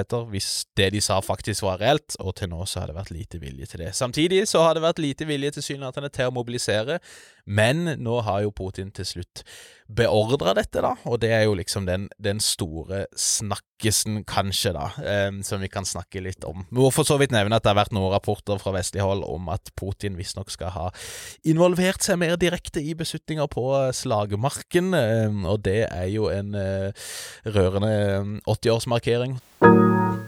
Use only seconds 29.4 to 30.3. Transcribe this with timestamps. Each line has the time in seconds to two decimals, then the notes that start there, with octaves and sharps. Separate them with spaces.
29.62 A2 F#3 A#4 A#5 D#6 G#6